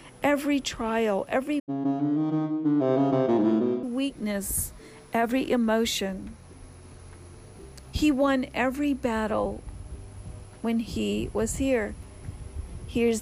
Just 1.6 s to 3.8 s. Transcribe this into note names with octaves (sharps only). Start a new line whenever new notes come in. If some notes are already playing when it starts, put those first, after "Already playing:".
C#3
C#3
D3
D#3
D#3
D3
C3
C#3
C3
A#2
G#2
A2
B2